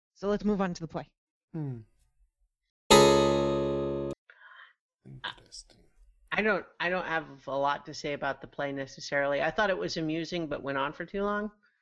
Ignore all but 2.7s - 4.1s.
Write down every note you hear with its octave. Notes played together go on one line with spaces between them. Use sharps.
C#2 G#4 A4 A#5 B5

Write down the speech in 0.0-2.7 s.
so let's move on to the play. Hmm.